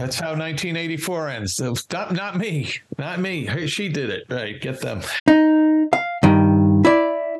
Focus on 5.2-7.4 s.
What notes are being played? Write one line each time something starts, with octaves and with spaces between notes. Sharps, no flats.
D#4
F5
G2 D#3
E4 D5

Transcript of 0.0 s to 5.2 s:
That's how 1984 ends. Not, not me. Not me. Hey, she did it. Right. Get them.